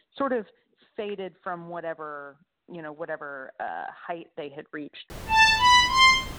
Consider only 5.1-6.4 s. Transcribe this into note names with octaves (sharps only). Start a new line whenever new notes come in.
A5
B5
C6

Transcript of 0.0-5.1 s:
sort of faded from whatever you know whatever uh, height they had reached.